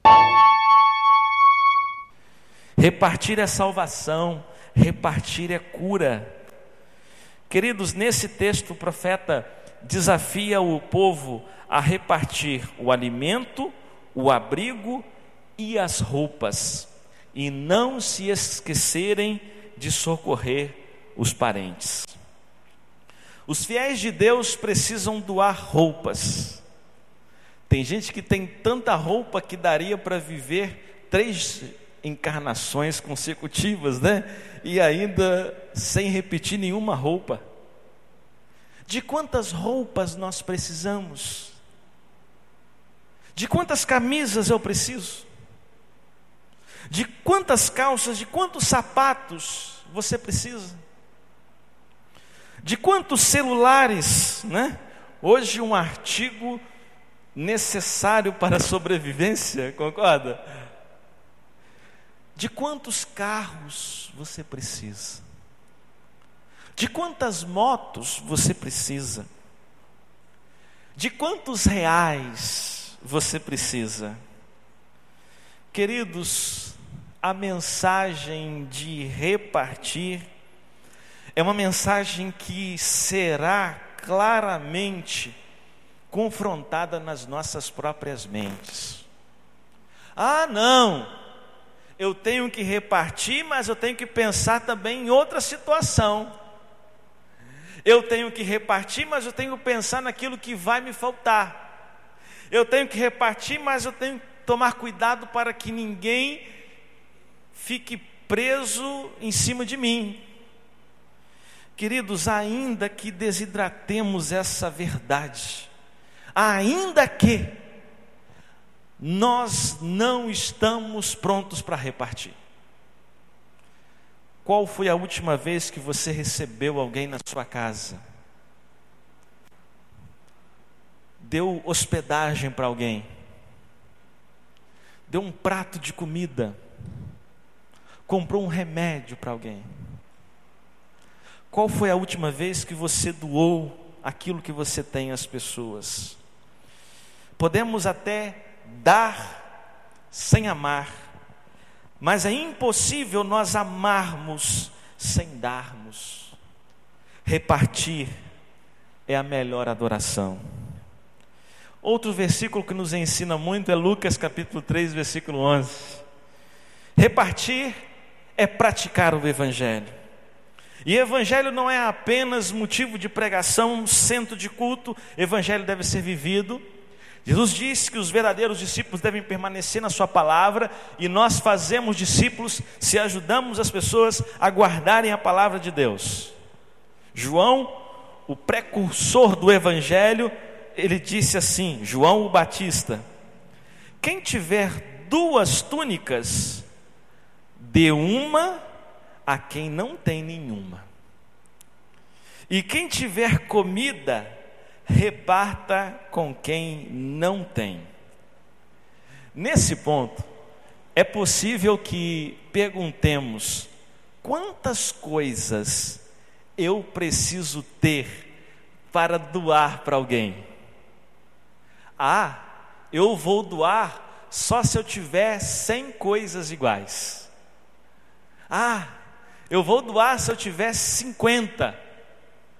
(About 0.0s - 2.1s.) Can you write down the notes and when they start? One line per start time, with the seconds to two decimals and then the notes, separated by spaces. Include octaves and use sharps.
0.05 A5 C#6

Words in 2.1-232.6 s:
Repartir é salvação, repartir é cura. Queridos, nesse texto o profeta desafia o povo a repartir o alimento, o abrigo e as roupas, e não se esquecerem de socorrer os parentes. Os fiéis de Deus precisam doar roupas. Tem gente que tem tanta roupa que daria para viver três encarnações consecutivas, né? E ainda sem repetir nenhuma roupa. De quantas roupas nós precisamos? De quantas camisas eu preciso? De quantas calças, de quantos sapatos você precisa? De quantos celulares, né? Hoje um artigo necessário para a sobrevivência, concorda? De quantos carros você precisa? De quantas motos você precisa? De quantos reais você precisa? Queridos, a mensagem de repartir é uma mensagem que será claramente confrontada nas nossas próprias mentes. Ah, não, eu tenho que repartir, mas eu tenho que pensar também em outra situação. Eu tenho que repartir, mas eu tenho que pensar naquilo que vai me faltar. Eu tenho que repartir, mas eu tenho que tomar cuidado para que ninguém fique preso em cima de mim. Queridos, ainda que desidratemos essa verdade, ainda que nós não estamos prontos para repartir. Qual foi a última vez que você recebeu alguém na sua casa? Deu hospedagem para alguém? Deu um prato de comida? Comprou um remédio para alguém? Qual foi a última vez que você doou aquilo que você tem às pessoas? Podemos até dar sem amar, mas é impossível nós amarmos sem darmos. Repartir é a melhor adoração. Outro versículo que nos ensina muito é Lucas capítulo 3, versículo 11. Repartir é praticar o evangelho. E evangelho não é apenas motivo de pregação, centro de culto, evangelho deve ser vivido Jesus disse que os verdadeiros discípulos devem permanecer na Sua palavra e nós fazemos discípulos se ajudamos as pessoas a guardarem a palavra de Deus. João, o precursor do Evangelho, ele disse assim: João o Batista, quem tiver duas túnicas, dê uma a quem não tem nenhuma. E quem tiver comida, reparta com quem não tem. Nesse ponto, é possível que perguntemos: quantas coisas eu preciso ter para doar para alguém? Ah, eu vou doar só se eu tiver 100 coisas iguais. Ah, eu vou doar se eu tiver 50.